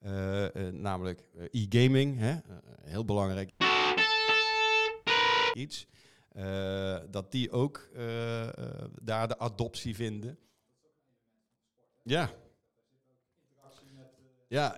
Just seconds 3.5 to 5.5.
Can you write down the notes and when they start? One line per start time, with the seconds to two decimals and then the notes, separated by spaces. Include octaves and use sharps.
3.61 F#4 A4
3.98 A4
4.29 A4
5.08 A#4 B4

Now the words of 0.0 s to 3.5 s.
namelijk e-gaming, hè, heel belangrijk